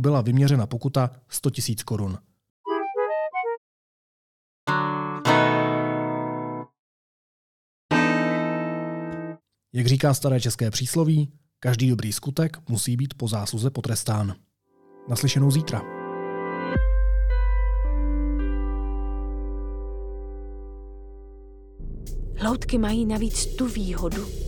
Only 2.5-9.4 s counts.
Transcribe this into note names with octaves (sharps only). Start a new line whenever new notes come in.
E4 G4 G#4 B5
G5
G#4 B4
D#5 A5
F#5 C6
A#4
D3 F#3
B2 D#3 A3 B3 D#4
E3 B3 D4 D#4 A4 D#5